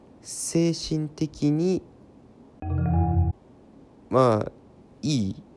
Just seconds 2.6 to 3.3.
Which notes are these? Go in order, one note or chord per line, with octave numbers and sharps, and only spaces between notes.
F2
C3
E3
E2
F#2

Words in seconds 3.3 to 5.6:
まあいい